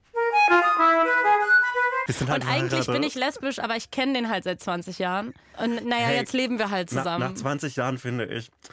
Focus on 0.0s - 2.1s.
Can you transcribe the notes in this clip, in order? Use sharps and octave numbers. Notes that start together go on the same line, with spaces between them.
A#4
G#5
F4
D#6
E4
B4
G#4
F#6
B5
B4
C5